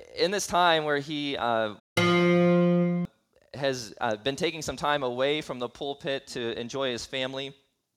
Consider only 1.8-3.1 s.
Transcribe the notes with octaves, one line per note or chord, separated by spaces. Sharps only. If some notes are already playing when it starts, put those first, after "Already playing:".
F3